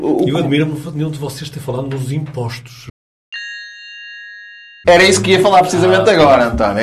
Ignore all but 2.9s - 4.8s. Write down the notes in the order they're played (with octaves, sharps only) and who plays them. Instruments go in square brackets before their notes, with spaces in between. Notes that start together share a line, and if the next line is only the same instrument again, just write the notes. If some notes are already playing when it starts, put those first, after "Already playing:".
[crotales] G#6 A#6 F7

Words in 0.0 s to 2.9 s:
O... Eu admiro-me nenhum de vocês ter falado nos impostos.